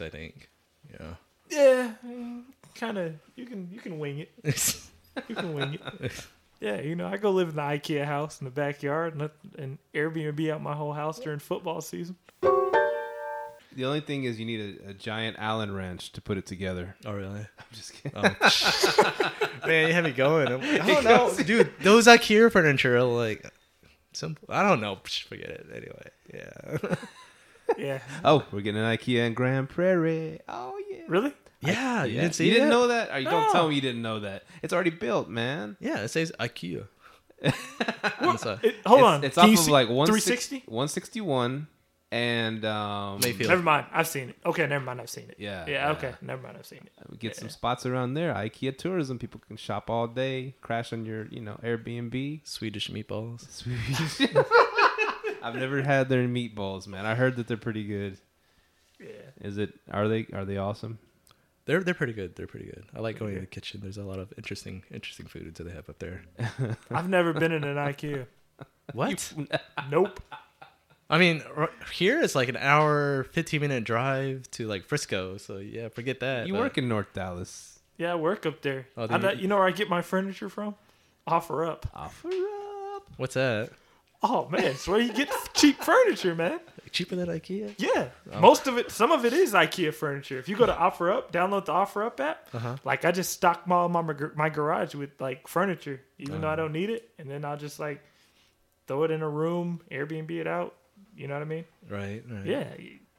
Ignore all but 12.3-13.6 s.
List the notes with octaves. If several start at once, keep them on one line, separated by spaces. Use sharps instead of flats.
F#4 G4 C5 C#6
A#4 D5 A5 G6 A6